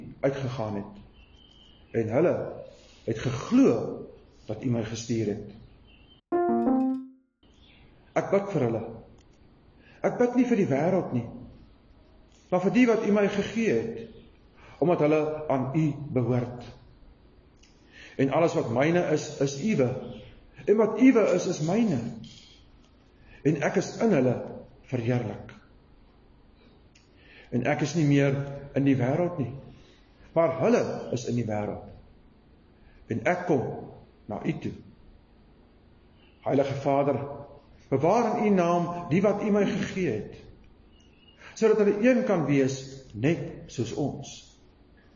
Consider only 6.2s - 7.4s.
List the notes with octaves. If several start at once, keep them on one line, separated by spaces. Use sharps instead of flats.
F4
A#3
C4